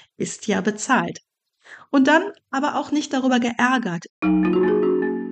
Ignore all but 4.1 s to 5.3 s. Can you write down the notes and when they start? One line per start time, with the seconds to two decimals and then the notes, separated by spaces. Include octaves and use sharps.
4.22 F#3 D#4
4.43 A#3 F4
4.53 F#4
4.63 A#3
4.68 G#4
4.83 C#4 F#4
5.02 A#3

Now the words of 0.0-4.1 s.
ist ja bezahlt. Und dann aber auch nicht darüber geärgert.